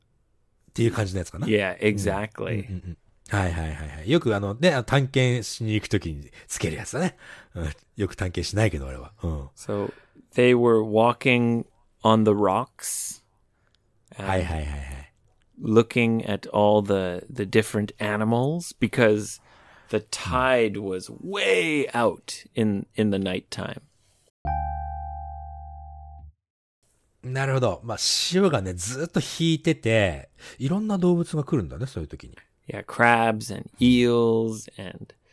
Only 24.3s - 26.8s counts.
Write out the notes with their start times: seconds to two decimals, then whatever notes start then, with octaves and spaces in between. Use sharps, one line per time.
24.45 D2 F5 G5 G#5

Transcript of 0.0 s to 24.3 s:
っていう感じのやつかな。Yeah, exactly. はいはいはいはい。よくあの、ね、あの探検しに行くときにつけるやつだね。うん。よく探検しないけど俺は。うん。So they were walking on the rocks, はいはいはいはい。looking at all the the different animals because the tide was way out in in the nighttime.